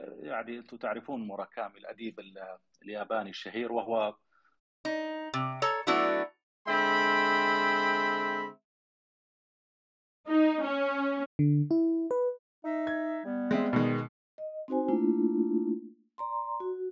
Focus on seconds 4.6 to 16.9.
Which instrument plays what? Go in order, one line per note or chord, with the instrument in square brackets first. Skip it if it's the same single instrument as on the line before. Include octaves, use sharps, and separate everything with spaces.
[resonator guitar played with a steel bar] D#4
C3
A4 C#5 A#5
F#3 A3 B3 D4 E4 F#4
[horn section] D3 G#3 C4 E5 G5 B5
[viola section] D#4
C#4
[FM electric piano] D3
E4
B4
[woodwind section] D#4 E5
[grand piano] G#6
[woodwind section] G3 B3
[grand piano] G#3 C4 E5
B2 D#3 G#3
[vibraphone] D#5
C4 D#4 F#4 C5 G#5
A3 A#3 D4 E4 F4
D5 A#5 C6
F#4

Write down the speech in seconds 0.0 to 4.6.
يعني أنتم تعرفون موراكامي الأديب الياباني الشهير وهو